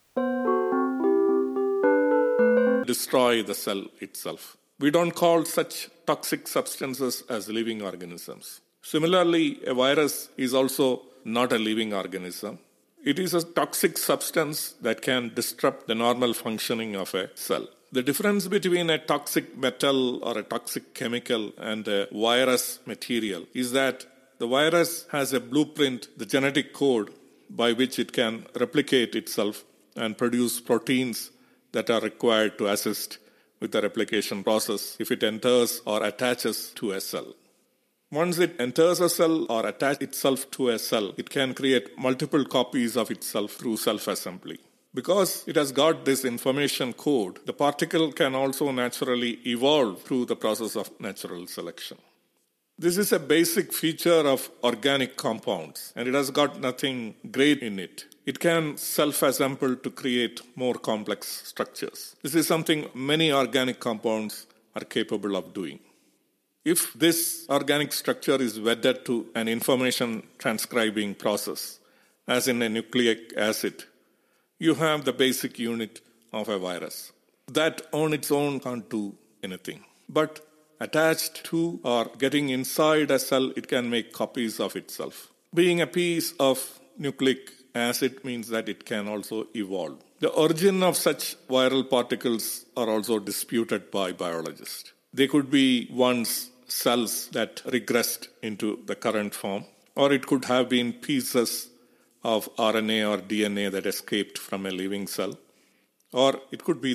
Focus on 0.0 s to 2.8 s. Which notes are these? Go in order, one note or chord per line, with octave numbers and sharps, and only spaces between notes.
B3 C5
F#4 A4
C4
E4 G4
C4
G4
D4 B4
A4 B4
A3 B4
C5
C4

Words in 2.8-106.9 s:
destroy the cell itself. We don't call such toxic substances as living organisms. Similarly, a virus is also not a living organism. It is a toxic substance that can disrupt the normal functioning of a cell. The difference between a toxic metal or a toxic chemical and a virus material is that the virus has a blueprint, the genetic code by which it can replicate itself and produce proteins that are required to assist with the replication process if it enters or attaches to a cell. Once it enters a cell or attaches itself to a cell, it can create multiple copies of itself through self assembly. Because it has got this information code, the particle can also naturally evolve through the process of natural selection. This is a basic feature of organic compounds and it has got nothing great in it. It can self assemble to create more complex structures. This is something many organic compounds are capable of doing. If this organic structure is wedded to an information transcribing process, as in a nucleic acid, you have the basic unit of a virus. That on its own can't do anything. But attached to or getting inside a cell, it can make copies of itself. Being a piece of nucleic acid means that it can also evolve. The origin of such viral particles are also disputed by biologists. They could be once cells that regressed into the current form, or it could have been pieces of RNA or DNA that escaped from a living cell, or it could be